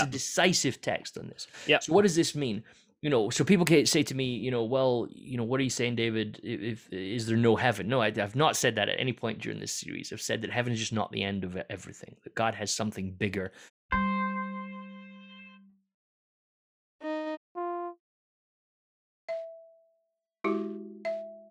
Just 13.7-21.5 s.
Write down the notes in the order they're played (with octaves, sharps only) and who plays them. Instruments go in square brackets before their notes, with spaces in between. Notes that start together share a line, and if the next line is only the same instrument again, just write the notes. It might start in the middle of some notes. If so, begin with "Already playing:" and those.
[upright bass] G3 [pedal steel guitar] C5
[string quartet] D#4
[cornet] F4
[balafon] E5
G#3 E4 F#4 G4
E5